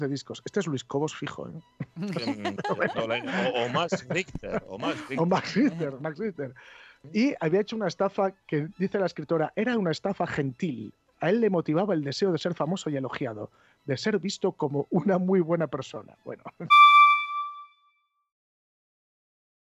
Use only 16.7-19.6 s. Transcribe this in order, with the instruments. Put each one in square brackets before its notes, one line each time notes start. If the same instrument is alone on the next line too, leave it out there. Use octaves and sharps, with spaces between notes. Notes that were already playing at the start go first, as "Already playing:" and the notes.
Already playing: [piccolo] D6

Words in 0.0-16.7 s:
de discos. Este es Luis Cobos fijo. ¿eh? o, Max Richter. O Max Richter. O Max Richter, Max Richter. Y había hecho una estafa que, dice la escritora, era una estafa gentil. A él le motivaba el deseo de ser famoso y elogiado de ser visto como una muy buena persona. Bueno, en